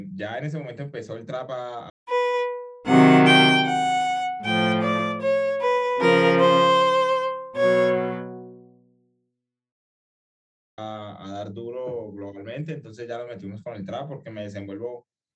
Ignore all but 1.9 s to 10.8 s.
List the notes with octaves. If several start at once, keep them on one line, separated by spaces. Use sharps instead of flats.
B4
C3 D#3 F#3 F#5
G5
F#5
A2 F3 G5
D5
C#5
B4
C#3 F3 A#4
C5
B2 F#3 C#5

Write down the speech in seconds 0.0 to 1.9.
ya en ese momento empezó el trap a,